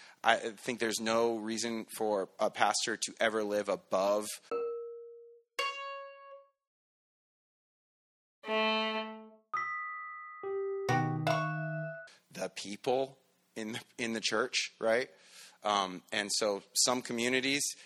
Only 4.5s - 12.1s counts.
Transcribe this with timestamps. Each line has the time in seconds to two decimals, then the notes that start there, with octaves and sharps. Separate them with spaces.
4.51 A#4
5.59 C#5
8.45 A3
9.54 D#6 E6 B6
10.43 G4
10.89 B2 D#3 F#4 G4
11.27 E5 F5 C#6 F#6